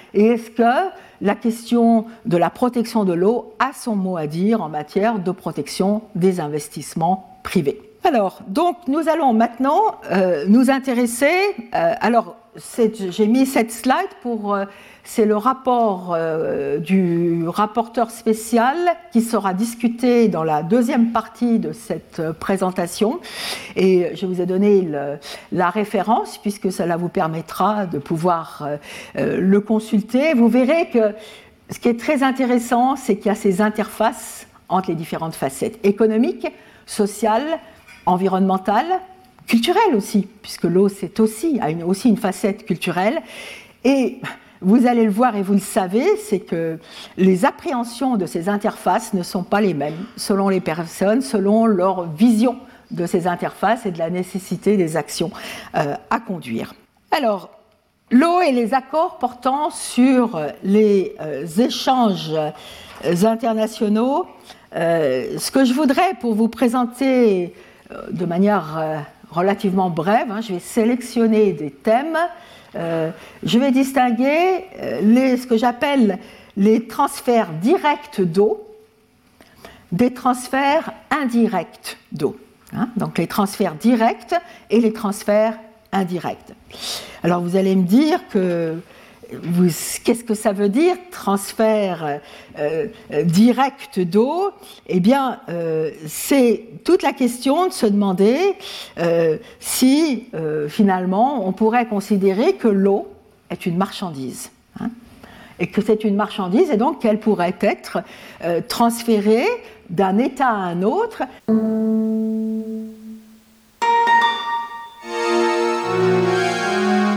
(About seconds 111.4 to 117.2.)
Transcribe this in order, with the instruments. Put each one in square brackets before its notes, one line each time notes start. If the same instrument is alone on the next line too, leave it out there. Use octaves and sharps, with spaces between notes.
[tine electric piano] A3
[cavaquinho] A#4
A#5
D6
[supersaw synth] A#3 F4 D#5 A5 A#5 C#7
E6
A#2 F3 F#4
F5 G5 G#5 G6 G#6 C#7
G#3 F#4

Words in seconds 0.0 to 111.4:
et est-ce que la question de la protection de l'eau a son mot à dire en matière de protection des investissements privés Alors, donc, nous allons maintenant nous intéresser. alors, j'ai mis cette slide pour c'est le rapport euh, du rapporteur spécial qui sera discuté dans la deuxième partie de cette euh, présentation. Et je vous ai donné la référence puisque cela vous permettra de pouvoir euh, le consulter. Vous verrez que ce qui est très intéressant, c'est qu'il y a ces interfaces entre les différentes facettes économiques, sociales, environnementales, culturelles aussi, puisque l'eau c'est aussi une, aussi une facette culturelle. Et vous allez le voir et vous le savez, c'est que les appréhensions de ces interfaces ne sont pas les mêmes selon les personnes, selon leur vision de ces interfaces et de la nécessité des actions euh, à conduire. Alors, l'eau et les accords portant sur les euh, échanges euh, internationaux, ce que je voudrais pour vous présenter de manière relativement brève, hein, je vais sélectionner des thèmes euh, je vais distinguer euh, ce que j'appelle les transferts directs d'eau des transferts indirects d'eau. Hein. donc les transferts directs et les transferts indirects. Alors vous allez me dire que qu'est-ce que ça veut dire transfert euh, direct d'eau? Eh bien, euh, c'est toute la question de se demander euh, si finalement on pourrait considérer que l'eau est une marchandise. Hein, et que c'est une marchandise et donc qu'elle pourrait être transférée d'un État à un autre.